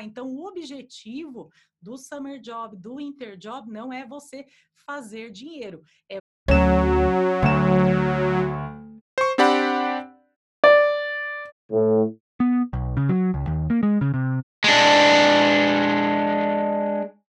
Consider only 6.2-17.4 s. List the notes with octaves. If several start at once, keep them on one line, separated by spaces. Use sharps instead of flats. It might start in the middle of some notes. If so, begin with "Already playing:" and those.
D2 F#3 C#4 E7
D2 A3 E7
C5 C#6
C4 D4 G4 D5 F#5 B5
D5
A2
B3
B1
C#3
F#3
C#2
D#2
A#3
G#3
C#3
C3
G#3 D4